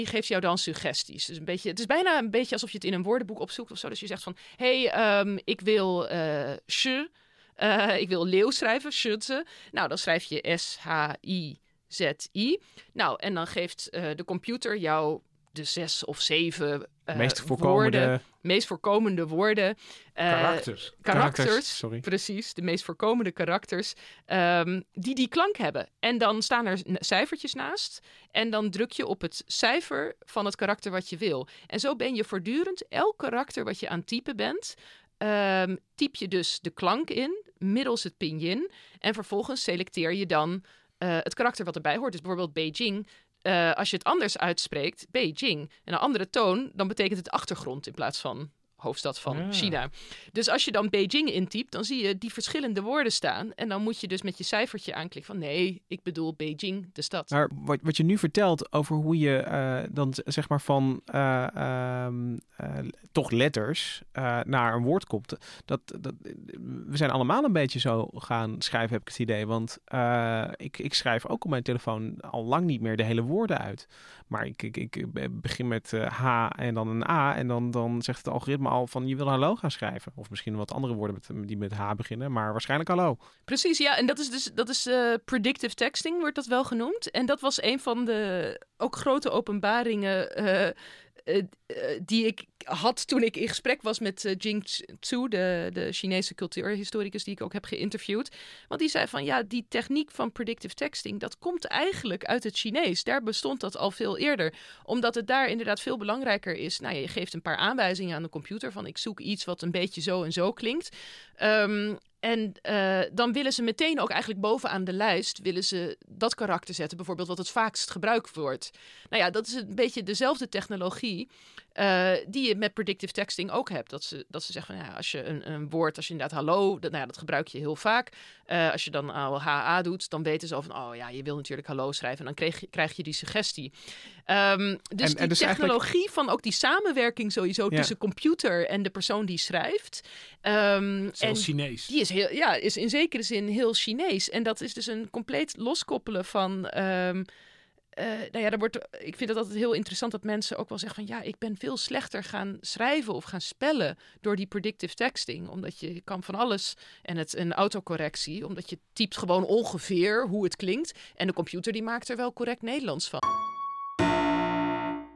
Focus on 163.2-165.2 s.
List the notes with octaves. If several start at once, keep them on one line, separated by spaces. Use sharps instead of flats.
C#6
A#1